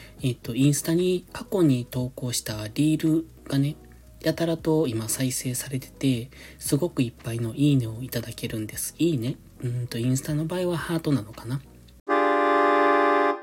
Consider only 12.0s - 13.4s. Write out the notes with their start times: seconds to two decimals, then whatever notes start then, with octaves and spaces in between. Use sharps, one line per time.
12.09 D4 F4 G4 G#4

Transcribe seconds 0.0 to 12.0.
えっ、と、インスタに過去に投稿したリールがね、やたらと今再生されてて、すごくいっぱいのいいねをいただけるんです。いいねうんと、インスタの場合はハートなのかな？